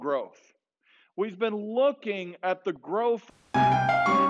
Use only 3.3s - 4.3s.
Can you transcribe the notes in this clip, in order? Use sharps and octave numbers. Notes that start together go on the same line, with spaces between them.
C2 C3 G3 G#5
G5
F5
G3 C#4 C#6